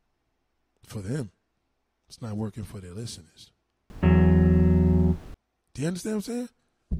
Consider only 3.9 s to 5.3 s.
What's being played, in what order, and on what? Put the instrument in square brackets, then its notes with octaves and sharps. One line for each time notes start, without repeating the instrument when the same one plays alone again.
[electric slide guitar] E2 F#3